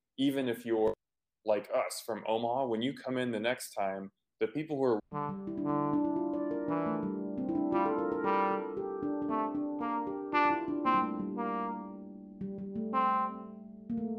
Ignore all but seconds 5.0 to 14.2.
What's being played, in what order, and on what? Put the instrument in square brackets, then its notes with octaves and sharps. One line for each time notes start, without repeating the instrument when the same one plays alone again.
[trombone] D3 [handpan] G3
[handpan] G3
E4
D4
[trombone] D3
[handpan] E4
D4
E4
F4
D5
A#4
[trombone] E3 [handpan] D4
[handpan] A3
G3
C4
E4
D4
[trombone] G3 [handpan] F4
[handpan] A4
A#4
A#4
[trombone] G3 [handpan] A4
[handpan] A4
G4
D4
D4
[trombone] A3 [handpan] C4
[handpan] D4
[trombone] A#3 [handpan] A#4
[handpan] G4
[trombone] D4 [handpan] F4
[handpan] F4
E4
D4
[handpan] A#3 [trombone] C4
[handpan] G3
A3
G3
[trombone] A#3
[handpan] G3
G3
A3
[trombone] C4
[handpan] A#3
A3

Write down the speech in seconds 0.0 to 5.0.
even if you're like us from Omaha, when you come in the next time, the people who are